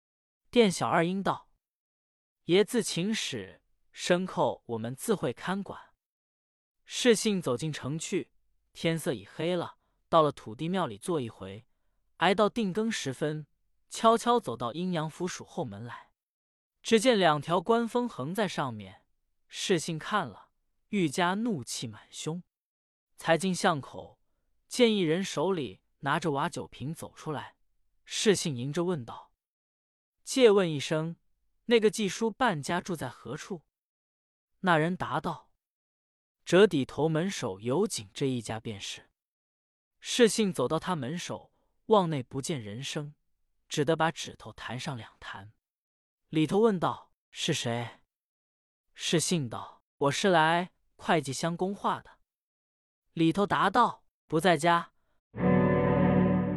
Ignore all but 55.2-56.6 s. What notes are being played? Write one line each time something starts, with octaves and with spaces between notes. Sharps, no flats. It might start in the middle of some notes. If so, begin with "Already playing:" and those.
C2 G#2 D3 F#3 B3